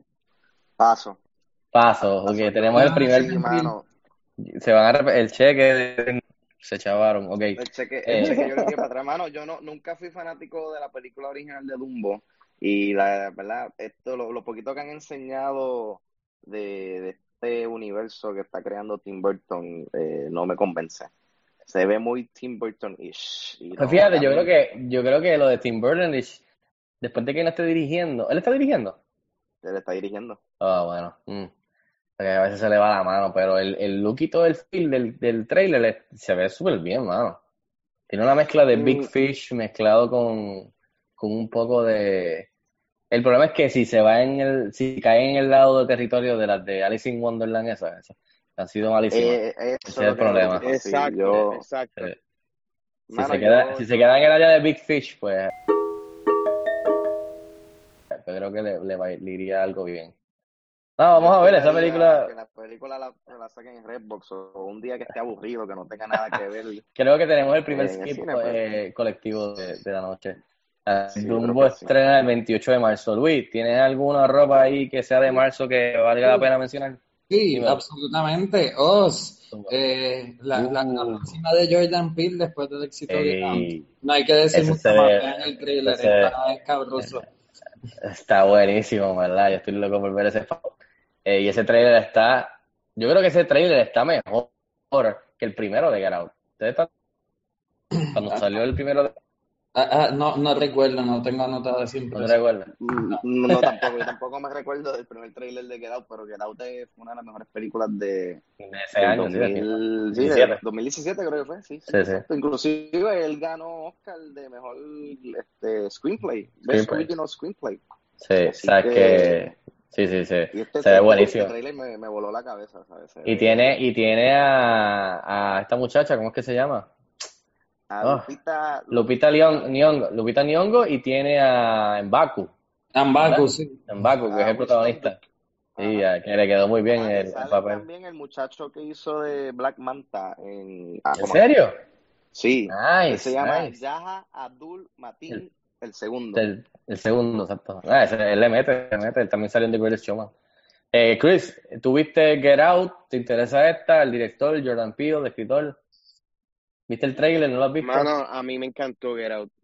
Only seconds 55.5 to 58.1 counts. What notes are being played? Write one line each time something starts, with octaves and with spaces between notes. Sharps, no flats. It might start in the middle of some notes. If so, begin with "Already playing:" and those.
Already playing: F#5
E4 G#4 B4
E4 G#4 B4
D#5
E5
E4 G#4 B4 D#5
D#5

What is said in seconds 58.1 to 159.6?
pues creo que le, le, va- le iría algo bien. No, vamos Yo a ver, esa película, Que la película la, la saquen en Redbox o un día que esté aburrido, que no tenga nada que ver. creo que tenemos el primer Eh, en el skip cine, pues. eh, colectivo de, de la noche. Sí, Dumbo que sí. estrena el 28 de marzo. Luis, ¿tienes alguna ropa ahí que sea de marzo que valga la pena mencionar? Sí, absolutamente. Oz, eh, la, la, la Uh. próxima de Jordan Peele después del éxito de Ant. Ey, No hay que decir mucho más, ve- vean el ese- está escabroso. está buenísimo, ¿verdad? Yo estoy loco por ver ese Eh, y ese trailer está, yo creo que ese trailer está mejor que el primero de Get Out. ¿Ustedes están- Cuando salió el primero de... Ah, ah, no, no recuerdo, no tengo anotado siempre. ¿No te recuerdas? No, no, tampoco, yo tampoco me recuerdo del primer tráiler de Get Out, pero Get Out es una de las mejores películas de, De ese año, sí, de aquí. 2000, sí, de 17. 2017 creo que fue, sí, sí, Sí. Inclusive él ganó Oscar de mejor este, screenplay, Best Screenplay. Original Screenplay. Sí, Así sabes que- que... Sí, sí, sí. Y este Se ve este buenísimo. trailer me, me voló la cabeza, Y tiene, y tiene a, a esta muchacha, ¿cómo es que se llama? A ah, Lupita, Lupita Nyong'o, Lupita Nyong'o y tiene a Mbaku, Ambaku, sí. Mbaku, que es Ah, el protagonista. Ah, Sí, que le quedó muy bien Ah, el, papel. también el muchacho que hizo de Black Manta en ah, ¿En ¿cómo? serio? Sí, que Nice, se llama nice. Yaha Abdul Matin El, el segundo. el, el segundo, exacto. Ah, ese, él le mete, le mete. Él también salió en The Greatest Showman. Eh, Chris, ¿tú viste Get Out? ¿Te interesa esta? El director, Jordan Peele, el escritor. ¿Viste el trailer? ¿No lo has visto? Mano, a mí me encantó Get Out.